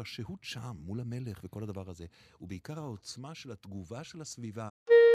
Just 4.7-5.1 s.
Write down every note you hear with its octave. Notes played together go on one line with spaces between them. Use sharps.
A#4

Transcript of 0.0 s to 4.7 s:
השהות שם, מול המלך וכל הדבר הזה, ובעיקר העוצמה של התגובה של הסביבה